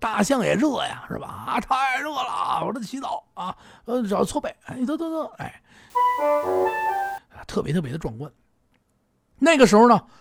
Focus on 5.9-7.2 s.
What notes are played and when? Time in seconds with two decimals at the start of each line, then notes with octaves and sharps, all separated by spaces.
5.95 B5
6.18 D4
6.43 F#2
6.65 A5
6.88 G5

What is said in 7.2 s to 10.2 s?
特别特别的壮观。那个时候呢。